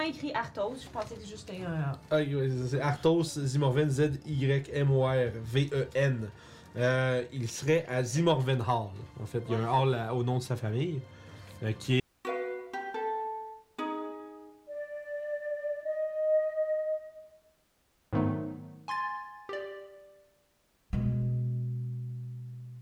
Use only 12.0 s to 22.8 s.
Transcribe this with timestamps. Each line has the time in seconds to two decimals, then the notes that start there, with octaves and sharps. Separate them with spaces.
12.25 F#4 B4 F5
12.73 G4
12.94 A4
13.78 D#4 G#4
14.68 D5
15.85 D#5
18.13 G#2 D#3 F#3 A3 B3 D#4
18.88 G#5 C6 G#6 A6
19.49 G4 D5
20.93 B2 G#3